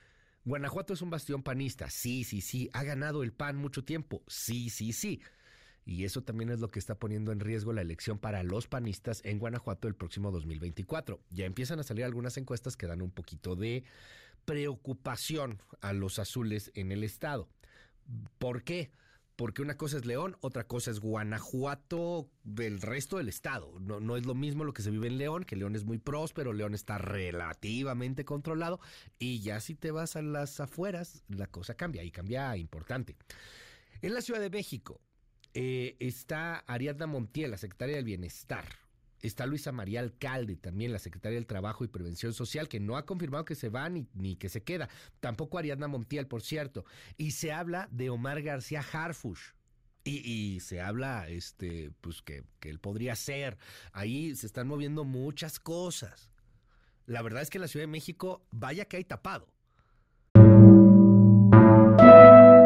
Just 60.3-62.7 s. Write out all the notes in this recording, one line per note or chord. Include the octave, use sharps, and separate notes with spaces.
A2 G3
A2
B3 E5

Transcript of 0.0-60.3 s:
Guanajuato es un bastión panista, sí, sí, sí. Ha ganado el PAN mucho tiempo, sí, sí, sí. Y eso también es lo que está poniendo en riesgo la elección para los panistas en Guanajuato el próximo 2024. Ya empiezan a salir algunas encuestas que dan un poquito de preocupación a los azules en el estado. ¿Por qué? Porque una cosa es León, otra cosa es Guanajuato del resto del estado. No, no es lo mismo lo que se vive en León, que León es muy próspero, León está relativamente controlado, y ya si te vas a las afueras, la cosa cambia, y cambia importante. En la Ciudad de México eh, está Ariadna Montiel, la secretaria del Bienestar Está Luisa María Alcalde, también la secretaria del Trabajo y Prevención Social, que no ha confirmado que se va ni, ni que se queda. Tampoco Ariadna Montiel, por cierto. Y se habla de Omar García Harfush. Y, se habla, este, pues que, que él podría ser. Ahí se están moviendo muchas cosas. La verdad es que la Ciudad de México, vaya que hay tapado.